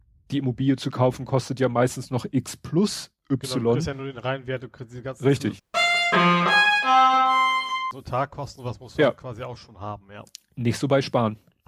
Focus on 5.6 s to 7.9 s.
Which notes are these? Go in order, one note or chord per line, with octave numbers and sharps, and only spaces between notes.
F5
F3
G#5
C4
C6